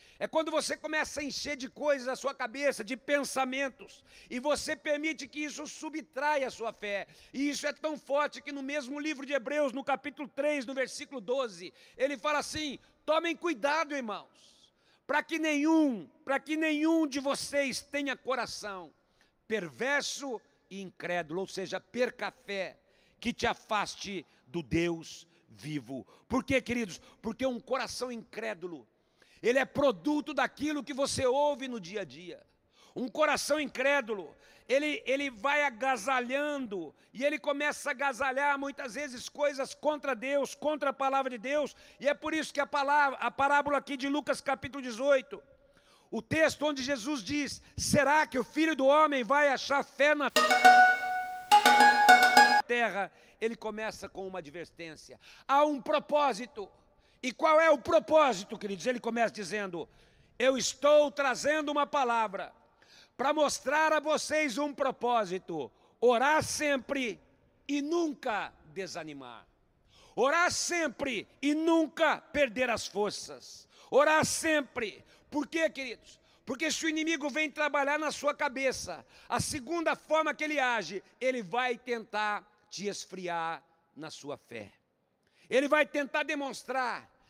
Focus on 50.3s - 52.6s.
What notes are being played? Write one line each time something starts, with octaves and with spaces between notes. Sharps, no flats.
D#5
F#5
F#5
G#4
F#5
G#5
F#5
F#5
G#5